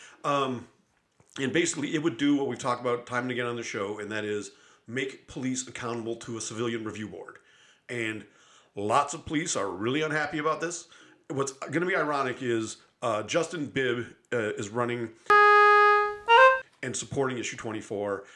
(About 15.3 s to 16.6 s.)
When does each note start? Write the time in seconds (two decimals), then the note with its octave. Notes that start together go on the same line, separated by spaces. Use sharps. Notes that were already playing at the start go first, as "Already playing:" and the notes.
Already playing: G#4
16.29 A#4
16.38 C5